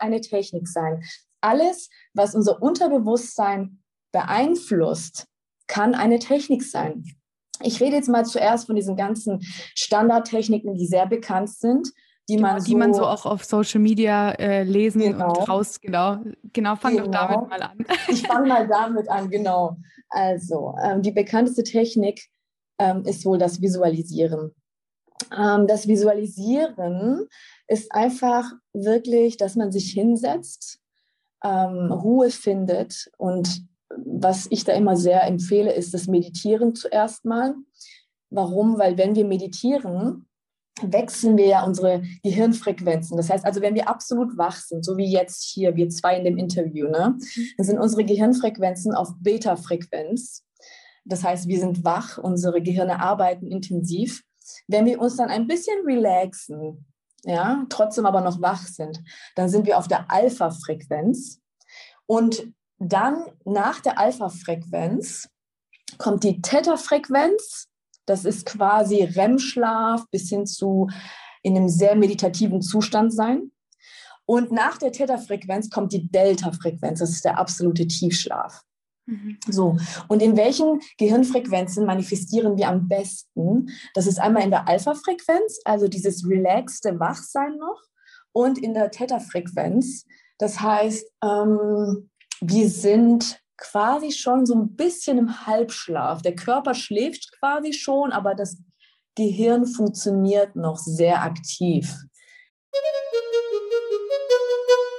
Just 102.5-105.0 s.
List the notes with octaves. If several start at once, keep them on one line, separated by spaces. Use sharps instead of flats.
C#5
D#5
C#5
A#4
A#4
G#4
A#4
G#4
C#5
B4
B4
B4